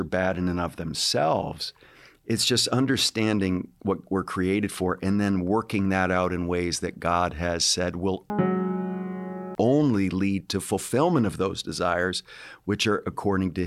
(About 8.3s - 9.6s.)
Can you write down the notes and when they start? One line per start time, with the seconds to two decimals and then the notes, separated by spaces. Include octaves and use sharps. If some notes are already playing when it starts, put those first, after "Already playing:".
Already playing: G#3
8.38 F#3